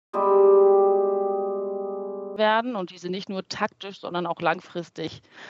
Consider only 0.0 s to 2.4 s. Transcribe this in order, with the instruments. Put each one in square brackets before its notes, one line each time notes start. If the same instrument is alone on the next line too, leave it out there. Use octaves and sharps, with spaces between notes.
[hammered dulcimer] B2 G3 G#3 G4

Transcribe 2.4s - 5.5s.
werden und diese nicht nur taktisch, sondern auch langfristig